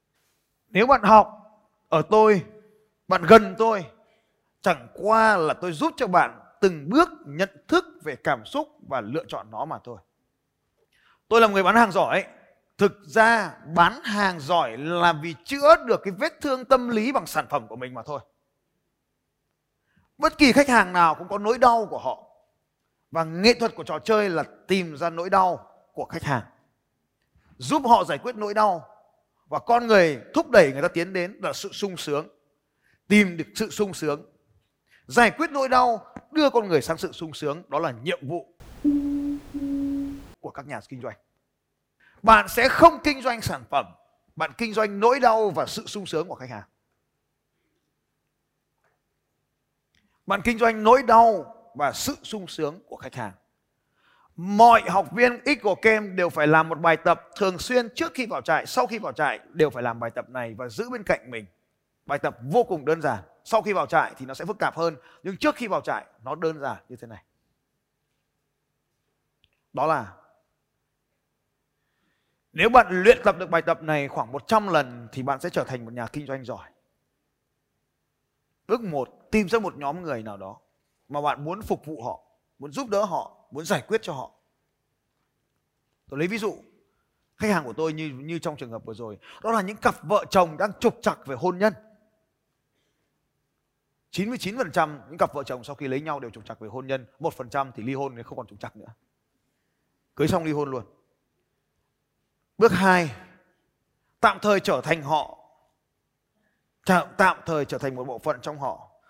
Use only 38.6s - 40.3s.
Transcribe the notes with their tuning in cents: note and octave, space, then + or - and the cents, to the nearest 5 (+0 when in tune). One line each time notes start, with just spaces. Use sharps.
C#4 +45
C#4 +10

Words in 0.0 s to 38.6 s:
Nếu bạn học ở tôi, bạn gần tôi, chẳng qua là tôi giúp cho bạn từng bước nhận thức về cảm xúc và lựa chọn nó mà thôi. Tôi là một người bán hàng giỏi. Thực ra, bán hàng giỏi là vì chữa được cái vết thương tâm lý bằng sản phẩm của mình mà thôi. Bất kỳ khách hàng nào cũng có nỗi đau của họ và nghệ thuật của trò chơi là tìm ra nỗi đau của khách hàng, giúp họ giải quyết nỗi đau và con người thúc đẩy người ta tiến đến là sự sung sướng, tìm được sự sung sướng. Giải quyết nỗi đau, đưa con người sang sự sung sướng, đó là nhiệm vụ